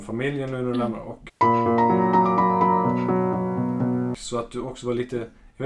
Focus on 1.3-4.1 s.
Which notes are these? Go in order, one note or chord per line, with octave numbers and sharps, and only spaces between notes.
A#2 B5
A#2
A#5
F#3
F#3 A#5
D6
F#3 B5
F#3 B5
B2
F#3
F#3
B2
B2